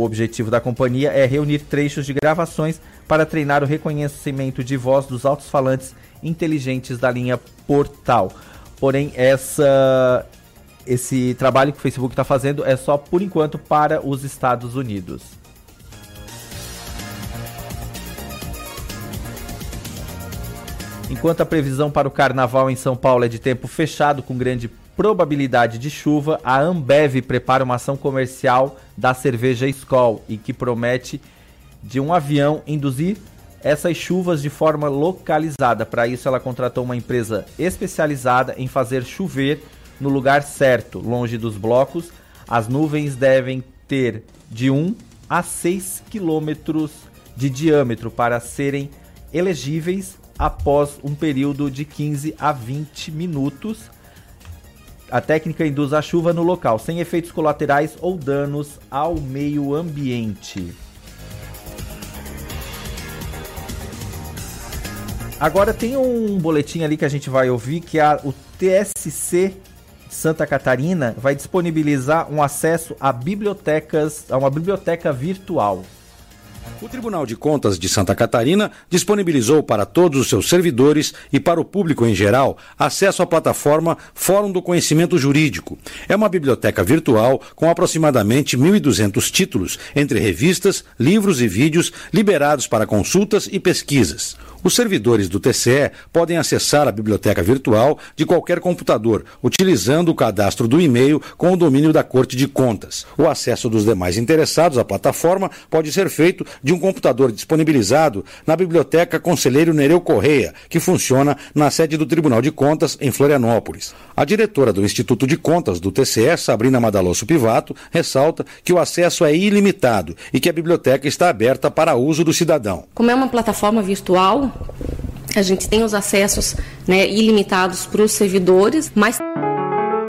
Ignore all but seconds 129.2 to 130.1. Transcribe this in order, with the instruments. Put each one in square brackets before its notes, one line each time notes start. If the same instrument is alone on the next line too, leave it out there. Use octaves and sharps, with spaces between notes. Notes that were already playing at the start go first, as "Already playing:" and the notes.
Already playing: [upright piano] E4
D3
[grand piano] G#4
[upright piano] F#3
[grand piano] G#4
[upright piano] A3
[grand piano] A4